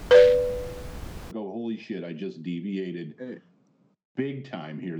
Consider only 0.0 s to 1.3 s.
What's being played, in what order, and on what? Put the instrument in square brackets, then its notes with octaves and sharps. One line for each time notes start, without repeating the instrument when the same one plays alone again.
[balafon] B4 D5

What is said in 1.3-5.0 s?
go, "Holy shit! I just deviated Hey, big time here.